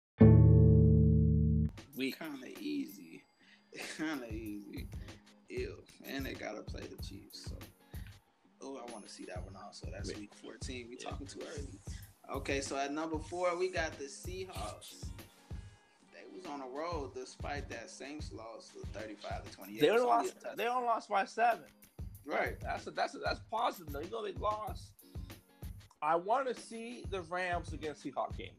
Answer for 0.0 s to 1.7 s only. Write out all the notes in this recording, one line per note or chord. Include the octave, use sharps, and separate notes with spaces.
D#2 A2 A3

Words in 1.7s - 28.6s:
Week. kind of easy. Kind of easy. Ew. And they got to play the Chiefs. So, oh, I want to see that one also. That's week 14. We Yeah. talking too early. Okay, so at number four, we got the Seahawks. They was on a roll despite that Saints loss of 35 to 28. They only lost. They only lost by seven. Right. That's a, that's a, that's positive. though. You know they lost. I want to see the Rams against Seahawks game.